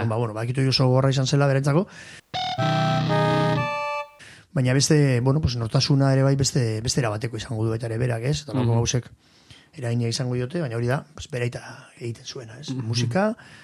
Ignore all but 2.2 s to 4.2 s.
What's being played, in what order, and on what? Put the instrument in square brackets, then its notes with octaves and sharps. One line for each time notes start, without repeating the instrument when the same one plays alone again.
[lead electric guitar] F5 F#5
[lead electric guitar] B1 D#3 [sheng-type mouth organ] E5 G5
[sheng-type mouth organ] D#4 G#4 D#5
D5 A5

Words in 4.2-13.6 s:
baina beste, bueno, pues, nortasuna ere bai beste, beste erabateko izango du baita ere berak, ez? Eta mm gauzek eragina izango diote, baina hori da, pues, beraita egiten zuena, ez? Musika,